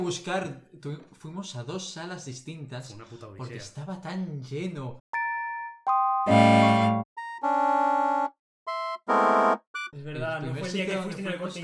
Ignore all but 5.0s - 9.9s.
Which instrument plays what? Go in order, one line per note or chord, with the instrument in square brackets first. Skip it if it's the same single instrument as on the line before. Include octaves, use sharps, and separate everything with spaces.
[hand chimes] A#5 A6 D7
G5 C6 D#6
[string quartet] A2 G3 F5 [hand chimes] C#4 D#5
[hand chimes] C#6
[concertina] A#5
C#4 D4
E5 C6
G#3 A3 B3 C4 E4 A#4
D6 F#6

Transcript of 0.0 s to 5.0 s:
buscar, tu- fuimos a dos salas distintas Fue una puta porque odisea. estaba tan lleno.